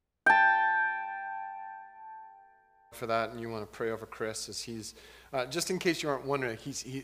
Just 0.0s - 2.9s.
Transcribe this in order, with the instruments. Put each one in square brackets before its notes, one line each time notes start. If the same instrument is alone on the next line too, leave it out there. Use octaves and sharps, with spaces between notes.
[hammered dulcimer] G5 A5